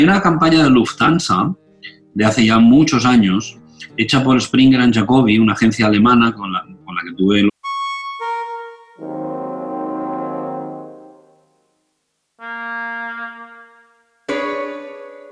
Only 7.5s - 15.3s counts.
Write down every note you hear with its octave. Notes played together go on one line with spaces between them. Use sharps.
C#6
A#4
D#2 D#3 F#3 G#3 C4
A#3
D4 G#4 B4 C#5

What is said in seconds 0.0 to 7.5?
una campaña de Lufthansa de hace ya muchos años, hecha por Springer Jacobi, una agencia alemana con la, con la que tuve el